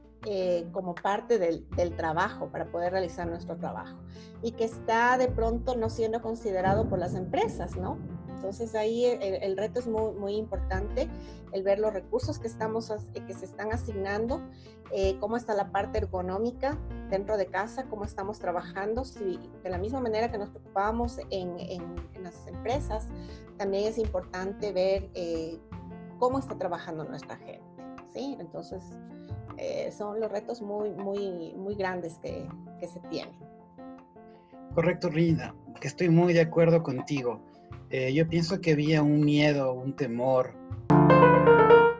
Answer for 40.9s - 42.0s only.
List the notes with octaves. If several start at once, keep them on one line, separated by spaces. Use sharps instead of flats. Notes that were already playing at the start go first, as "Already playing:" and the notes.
Already playing: D2 D3 F3
C5
B4
C5
A#4
A4
A#4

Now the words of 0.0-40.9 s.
Eh, como parte del, del, trabajo para poder realizar nuestro trabajo y que está de pronto no siendo considerado por las empresas, ¿no? Entonces ahí el, reto es muy, muy, importante, el ver los recursos que, estamos, que se están asignando, eh, cómo está la parte ergonómica dentro de casa, cómo estamos trabajando. De la misma manera que nos preocupamos en, en, las empresas, también es importante ver eh, cómo está trabajando nuestra gente. ¿sí? Entonces eh, son los retos muy, muy, muy grandes que, que se tienen. Correcto, Rina, que estoy muy de acuerdo contigo. Eh, yo pienso que había un miedo, un temor,